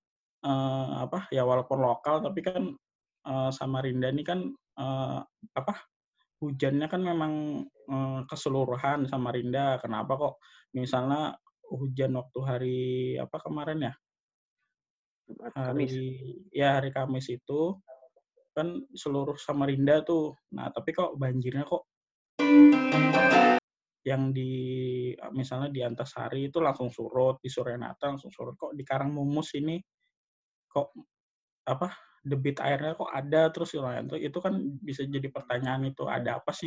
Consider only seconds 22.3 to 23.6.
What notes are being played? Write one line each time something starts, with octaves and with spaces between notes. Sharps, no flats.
D4 B4
C4
D#3 C4
F#2 C5 G5
F#3 B3 C#4 F#4 A4 F5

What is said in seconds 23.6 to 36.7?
yang di misalnya di Antasari itu langsung surut, di Surenata langsung surut. Kok di Karangmumus ini kok apa debit airnya kok ada terus itu itu kan bisa jadi pertanyaan itu ada apa sih